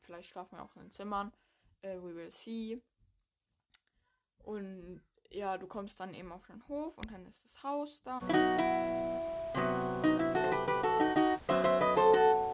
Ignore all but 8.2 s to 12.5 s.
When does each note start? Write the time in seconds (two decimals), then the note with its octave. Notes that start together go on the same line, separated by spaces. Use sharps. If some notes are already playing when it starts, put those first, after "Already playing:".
Already playing: B2 F#3 B3
8.29 E4
8.33 D#4 F#4
8.58 E4
9.54 C3 F#3 B3
10.04 D#4
10.19 E4
10.35 F#4 A4
10.44 C5
10.52 G4 B4
10.68 G4 B4
10.83 F#4 A4
11.00 D#4 F#4
11.16 D#4 F#4
11.49 F#2 F#3 B3 C5 E5
11.64 C5 E5
11.81 B4 D#5
11.97 A4 C5
12.13 F#4 A4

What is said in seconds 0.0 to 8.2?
Vielleicht schlafen wir auch in den Zimmern. Äh, we will see. Und ja, du kommst dann eben auf den Hof und dann ist das Haus da